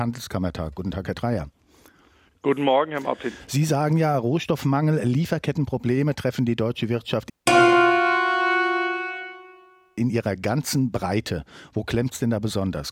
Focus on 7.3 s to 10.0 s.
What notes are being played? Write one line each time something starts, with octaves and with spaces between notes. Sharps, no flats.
F4 F#4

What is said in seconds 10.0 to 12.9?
in ihrer ganzen Breite. Wo klemmt es denn da besonders?